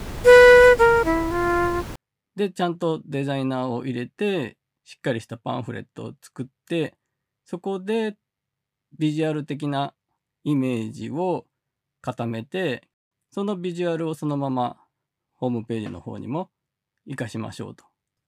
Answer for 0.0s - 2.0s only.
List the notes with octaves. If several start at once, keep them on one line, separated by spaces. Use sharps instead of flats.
B4
A#4
E4
F4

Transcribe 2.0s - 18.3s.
で、ちゃんとデザイナーを入れて、しっかりしたパンフレットを作って、そこでビジュアル的なイメージを固めて、そのビジュアルをそのままホームページの方にも活かしましょうと。